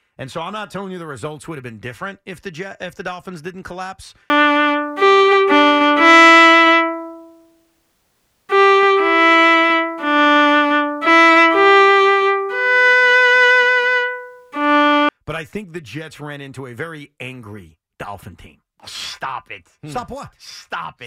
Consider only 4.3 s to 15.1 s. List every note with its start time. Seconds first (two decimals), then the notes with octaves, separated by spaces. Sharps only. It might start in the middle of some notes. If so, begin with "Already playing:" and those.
Already playing: D4
4.99 G4
5.49 D4
5.99 E4
8.51 G4
9.02 E4
10.03 D4
11.04 E4
11.54 G4
12.55 B4
14.57 D4